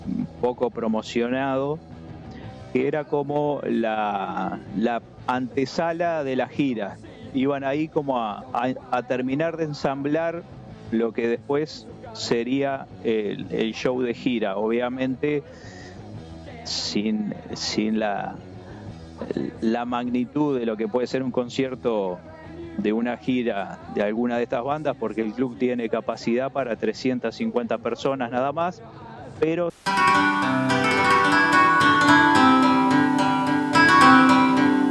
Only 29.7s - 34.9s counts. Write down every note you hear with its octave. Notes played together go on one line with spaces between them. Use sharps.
G3 G4
F#4
G4
D4
C3
B3 G4
A4
G4
G3
F#4
G4
D4
E4
G3 F#4
D3 D4
D4
D3 E4
C4 G4
G3
D3
G3
D3
D3 E4
F#4
C4 G4
G3
D3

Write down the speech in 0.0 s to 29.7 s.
poco promocionado, que era como la, la antesala de la gira. Iban ahí como a terminar de ensamblar lo que después sería el, el show de gira, obviamente sin, sin la, la magnitud de lo que puede ser un concierto de una gira de alguna de estas bandas, porque el club tiene capacidad para 350 personas nada más, pero